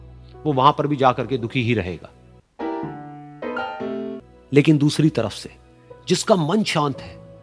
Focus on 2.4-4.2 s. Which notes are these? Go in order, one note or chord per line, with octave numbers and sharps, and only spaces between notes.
D4 E4 G4 A#4 D5 G#5
D3
B3 D#4 A4 B4 C5 D#5
D#5 G5 A5 F6
C3 A3